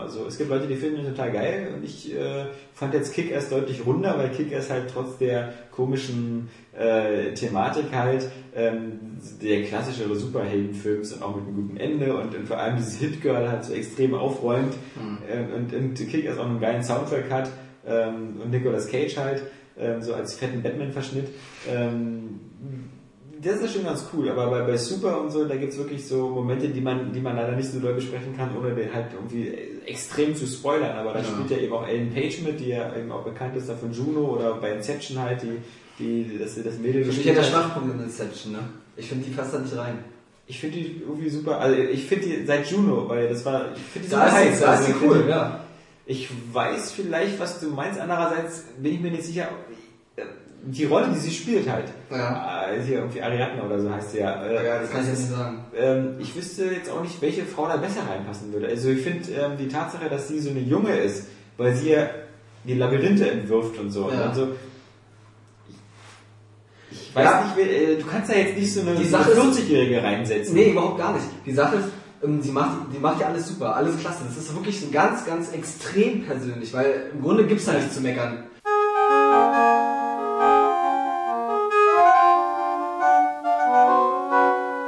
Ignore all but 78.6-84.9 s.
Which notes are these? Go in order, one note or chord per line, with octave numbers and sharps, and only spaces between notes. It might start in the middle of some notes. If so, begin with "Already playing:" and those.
G#4 G#5
G#5
G#4
G5
C#4 G#5
A#3 G5
A#3 G#5
C#4
A#3
G#4
C#4 G5
F4
C#4
F4
A#3
G#4
G#4 G#5
E5
F4 F5
F#5
F4 G5
D4
F4
D4
D4 F#5
D4
D4 F5
F#5
B3
F#5
F#4 C5
C#4
F#4 B4
C#4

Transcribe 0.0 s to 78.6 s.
Also es gibt Leute, die finden ihn total geil und ich äh, fand jetzt Kick-Ass deutlich runder, weil Kick-Ass halt trotz der komischen äh, Thematik halt ähm, der klassischere Superheldenfilm ist und auch mit einem guten Ende und, und vor allem dieses Hit-Girl halt so extrem aufräumt äh, und, und Kick-Ass auch einen geilen Soundtrack hat ähm, und Nicolas Cage halt ähm, so als fetten Batman-Verschnitt. Ähm, das ist schon ganz cool, aber bei, bei Super und so, da gibt's wirklich so Momente, die man, die man leider nicht so doll besprechen kann, ohne den halt irgendwie extrem zu spoilern. Aber da spielt ja eben auch Ellen Page mit, die ja eben auch bekannt ist da von Juno oder bei Inception halt, die, die das, das Mädel Für mich ja der. Schwachpunkt in Inception, ne? Ich finde, die passt da nicht rein. Ich finde die irgendwie super, also ich finde die seit Juno, weil das war, ich finde die Da super ist, heiß. sie, da ist Also sie ich find cool, ja. Ich weiß vielleicht, was du meinst. Andererseits bin ich mir nicht sicher. Die Rolle, die sie spielt halt. Ja. Äh, Hier irgendwie Ariadne oder so heißt sie ja. Äh, Ja, das kann ich jetzt nicht sagen. ähm, ich wüsste jetzt auch nicht, welche Frau da besser reinpassen würde. Also ich finde ähm, die Tatsache, dass sie so eine Junge ist, weil sie ja die Labyrinthe entwirft und so. Und Ja. dann so ich, ich weiß Ja. nicht, äh, du kannst da jetzt nicht so eine, so eine Sache ist- 40-Jährige reinsetzen. Nee, überhaupt gar nicht. Die Sache ist, ähm, die macht, die macht ja alles super, alles klasse. Das ist wirklich ganz, ganz extrem persönlich, weil im Grunde gibt's da nichts zu meckern,